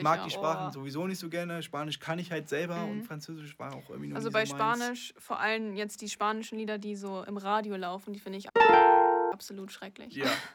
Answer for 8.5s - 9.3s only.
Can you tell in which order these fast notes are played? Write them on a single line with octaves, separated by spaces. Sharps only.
A#4 A5 A4 F4 G5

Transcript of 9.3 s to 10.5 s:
absolut schrecklich. Ja,